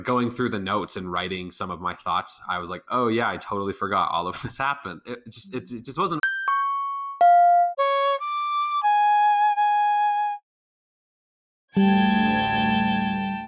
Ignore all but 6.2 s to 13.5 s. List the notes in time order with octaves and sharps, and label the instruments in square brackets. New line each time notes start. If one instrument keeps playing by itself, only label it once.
[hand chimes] G6
C#6
F5
[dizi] C#5
D6
G#5
G#5
[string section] A1 D2 G#6 [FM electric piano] G3 [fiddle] G5 A5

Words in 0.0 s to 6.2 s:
going through the notes and writing some of my thoughts, I was like, "Oh yeah, I totally forgot all of this happened." It just it, it just wasn't